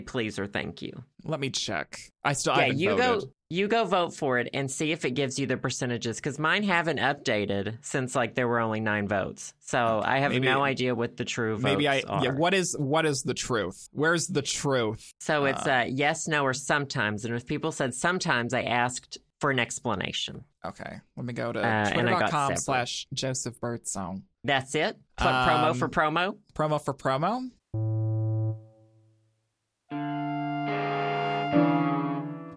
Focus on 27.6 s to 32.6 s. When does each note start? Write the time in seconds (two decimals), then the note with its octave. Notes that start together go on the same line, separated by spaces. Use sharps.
27.74 A2
29.91 D3 F5
30.68 G#3 D4
31.53 C#3 E3 D4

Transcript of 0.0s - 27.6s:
please or thank you. Let me check. I still yeah, haven't you voted. go you go vote for it and see if it gives you the percentages because mine haven't updated since like there were only nine votes. So I have Maybe- no idea what the true Maybe I are. yeah, what is what is the truth? Where's the truth? so it's a yes, no, or sometimes. And if people said sometimes, I asked for an explanation. Okay. Let me go to Uh, twitter.com slash Joseph Birdsong. That's it. Pl- promo Um, for promo. Promo for promo.